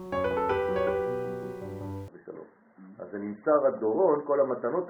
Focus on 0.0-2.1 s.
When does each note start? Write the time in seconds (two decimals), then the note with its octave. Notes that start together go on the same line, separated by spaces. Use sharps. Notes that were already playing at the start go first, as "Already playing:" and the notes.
Already playing: F#3
0.12 F#2 C#5
0.24 B4
0.31 F#2
0.37 A4
0.49 F#2 G4 B4
0.68 F#3
0.76 C#5
0.87 F#3 G4 B4
1.06 B2
1.24 F#3
1.43 F#3
1.61 G2
1.81 G2